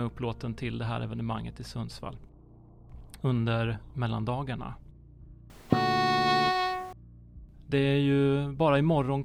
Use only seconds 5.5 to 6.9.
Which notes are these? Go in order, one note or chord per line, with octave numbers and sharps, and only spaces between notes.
A#2 D3 A3 F#4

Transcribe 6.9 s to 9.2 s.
Det är ju bara imorgon